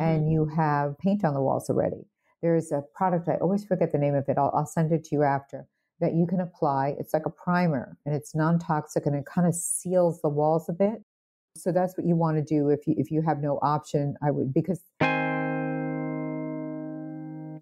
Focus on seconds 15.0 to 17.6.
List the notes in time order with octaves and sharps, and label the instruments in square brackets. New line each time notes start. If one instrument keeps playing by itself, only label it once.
[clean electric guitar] D#3 C4 C5 G#5